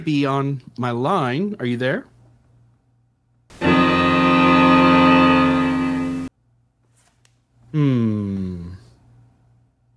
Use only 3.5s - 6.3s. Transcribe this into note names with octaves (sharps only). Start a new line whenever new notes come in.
F2 D#3